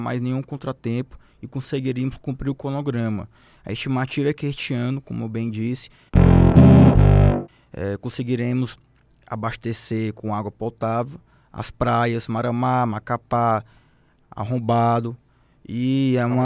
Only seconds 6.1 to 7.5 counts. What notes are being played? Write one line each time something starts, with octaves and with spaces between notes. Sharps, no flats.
F1
E2 C3 G3
G1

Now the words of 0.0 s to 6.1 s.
mais nenhum contratempo e conseguiremos cumprir o cronograma. A estimativa é que este ano, como eu bem disse,